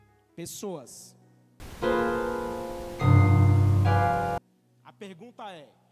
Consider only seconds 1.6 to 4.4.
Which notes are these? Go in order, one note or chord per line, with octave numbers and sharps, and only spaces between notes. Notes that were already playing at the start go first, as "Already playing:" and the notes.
A#3 F4 G#4 B4 C5 A5
F1 G2 D#6 C7
G4 B4 D5 F5 G#5